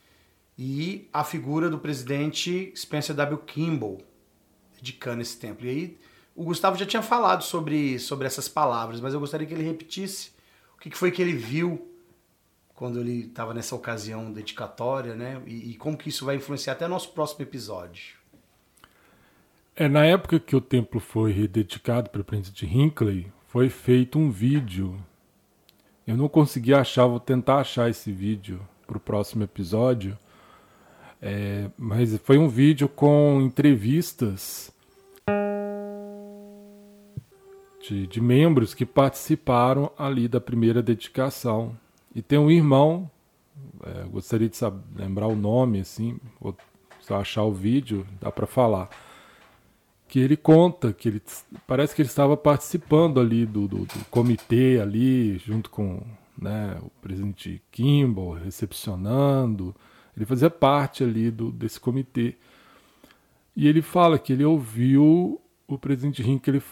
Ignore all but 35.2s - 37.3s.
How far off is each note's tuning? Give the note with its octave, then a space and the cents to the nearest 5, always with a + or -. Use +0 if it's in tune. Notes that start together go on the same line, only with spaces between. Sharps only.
G#3 -30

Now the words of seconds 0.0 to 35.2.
E a figura do presidente Spencer W. Kimball, dedicando esse templo. E aí, o Gustavo já tinha falado sobre, sobre essas palavras, mas eu gostaria que ele repetisse o que foi que ele viu quando ele estava nessa ocasião dedicatória, né? E, e, como que isso vai influenciar até nosso próximo episódio. É, na época que o templo foi rededicado para o príncipe Hinckley, foi feito um vídeo eu não consegui achar, vou tentar achar esse vídeo para o próximo episódio. É, mas foi um vídeo com entrevistas